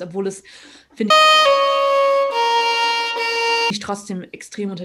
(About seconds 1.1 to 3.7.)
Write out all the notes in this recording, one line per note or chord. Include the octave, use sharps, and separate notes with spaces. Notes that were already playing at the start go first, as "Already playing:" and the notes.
Already playing: D#5
C#5
A#4
A#4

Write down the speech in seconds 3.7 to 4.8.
ich, trotzdem extrem unter